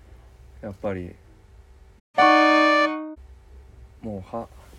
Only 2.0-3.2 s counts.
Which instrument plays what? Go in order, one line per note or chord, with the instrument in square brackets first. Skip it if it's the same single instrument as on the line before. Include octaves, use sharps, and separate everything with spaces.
[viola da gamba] D#4 [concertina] D5 [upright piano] F#5 C#6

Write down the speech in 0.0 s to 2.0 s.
やっぱり